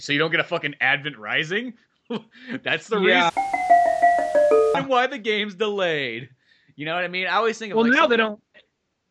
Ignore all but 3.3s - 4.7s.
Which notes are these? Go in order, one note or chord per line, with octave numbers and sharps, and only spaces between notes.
G5
F#5
F5
E5
F5
D#5
D5
A4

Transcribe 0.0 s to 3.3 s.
so you don't get a fucking Advent Rising. that's the yeah.